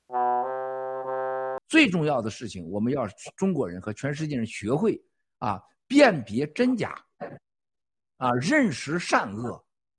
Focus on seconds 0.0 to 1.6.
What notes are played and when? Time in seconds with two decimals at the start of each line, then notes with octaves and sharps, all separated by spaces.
0.12 B2
0.43 C3
1.04 C3